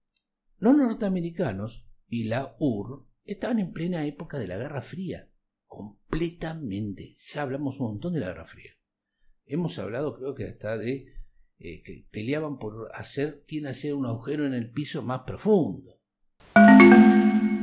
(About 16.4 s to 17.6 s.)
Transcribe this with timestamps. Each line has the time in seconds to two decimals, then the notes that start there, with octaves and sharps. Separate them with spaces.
16.56 G#3
16.68 C4
16.80 F4
16.92 A3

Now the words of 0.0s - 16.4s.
los norteamericanos y la UR estaban en plena época de la Guerra Fría, completamente. Ya hablamos un montón de la Guerra Fría. Hemos hablado, creo que hasta de eh, que peleaban por hacer quién hacía un agujero en el piso más profundo.